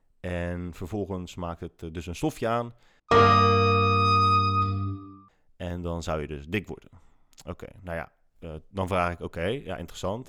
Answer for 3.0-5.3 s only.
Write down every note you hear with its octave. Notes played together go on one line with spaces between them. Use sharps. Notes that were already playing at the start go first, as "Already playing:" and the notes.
G2 A#3 D6 D#6